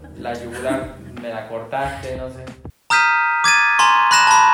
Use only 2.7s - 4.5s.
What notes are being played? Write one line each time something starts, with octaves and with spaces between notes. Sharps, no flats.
A#5 D#6 F6 G6 B6 D#7
D6 G#6 A6 D#7
G#5 A#5 C6 C#6
B5 F#6 A#6 E7
A5 B5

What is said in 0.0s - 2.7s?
la yugular me la cortaste, no sé.